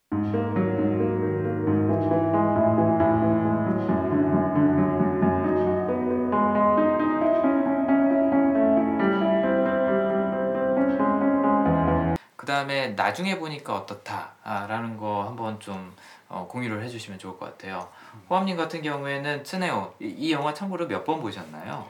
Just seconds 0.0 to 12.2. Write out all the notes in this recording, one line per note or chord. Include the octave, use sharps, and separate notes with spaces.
G#2
A#3
F#3
G#2
A#3
D#3
A#3
G#2
E3
E3
G#3
A2
E3
A2
E3
G#3
F#3
F#2
D3
F#2
D3
F#3
F#2
F#2
D#4
F#4
B3
B3
G#3
G#3
D#4
D#4
E4
C#4
C#4
C#4
E4
C#4
A3
E4
G3
E4
C4
C4
G3
G3
C4
C4
C#4
G#3
C#4
G#3
E2
E2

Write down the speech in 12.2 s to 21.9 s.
그 다음에 나중에 보니까 어떻다라는 거 한번 좀 어, 공유를 해주시면 좋을 것 같아요. 호암님 같은 경우에는 츠네오 이, 이 영화 참고로 몇 번 보셨나요?